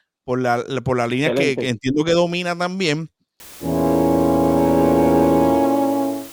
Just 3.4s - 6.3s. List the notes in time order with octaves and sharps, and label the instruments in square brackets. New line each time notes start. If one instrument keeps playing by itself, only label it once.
[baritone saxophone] E2 [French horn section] A#2 E4 A4 [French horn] C#4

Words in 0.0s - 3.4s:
por la, por la línea que, entiendo que domina también,